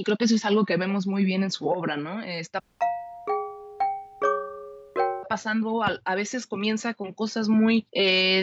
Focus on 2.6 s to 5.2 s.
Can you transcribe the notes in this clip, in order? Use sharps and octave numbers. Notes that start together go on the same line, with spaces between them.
F5 A#5
G#4 G5
G5
G#4 C#5 D6
F#4 A#4 C#5 G5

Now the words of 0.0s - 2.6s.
creo que eso es algo que vemos muy bien en su obra, ¿no? Eh, está